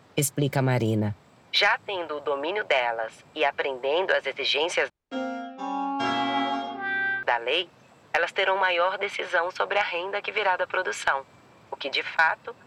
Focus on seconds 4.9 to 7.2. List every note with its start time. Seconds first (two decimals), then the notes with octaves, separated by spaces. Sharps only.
5.12 A#3 C4
5.58 G3 C#4
6.00 C#2 B2 A#3 E4
6.74 G4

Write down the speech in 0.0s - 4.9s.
Explica Marina. Já tendo o domínio delas e aprendendo as exigências